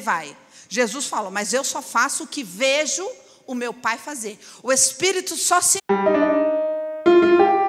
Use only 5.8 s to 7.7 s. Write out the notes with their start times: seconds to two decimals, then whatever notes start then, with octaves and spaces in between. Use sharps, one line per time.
5.89 G3
6.06 D#4
6.14 D4
6.22 D#4
7.06 F4
7.22 F4
7.39 G4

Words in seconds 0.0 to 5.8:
vai. Jesus falou, mas eu só faço o que vejo o meu pai fazer. O espírito só se